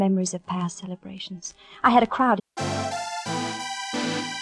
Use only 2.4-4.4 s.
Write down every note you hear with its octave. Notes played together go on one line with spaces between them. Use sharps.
G2 D3 A3 C4 F4 E5 G5
F5 A5
A2 E3 B3 G5 B5
G5 B5
A2 E3 B3 D4